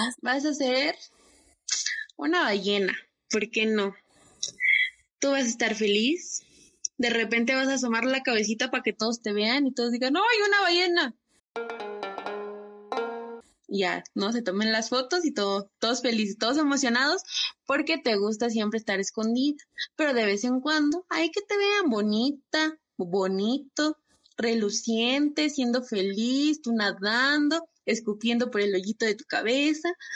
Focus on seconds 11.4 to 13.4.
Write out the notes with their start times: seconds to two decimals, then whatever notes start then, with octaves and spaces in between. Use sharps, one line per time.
11.56 A#3
11.70 A#3
11.80 G#3
12.03 G3
12.18 G3
12.26 G#3
12.92 C4
12.97 A#3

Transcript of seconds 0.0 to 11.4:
Vas a hacer una ballena. ¿Por qué no? Tú vas a estar feliz de repente vas a asomar la cabecita para que todos te vean y todos digan, ¡ay, una ballena!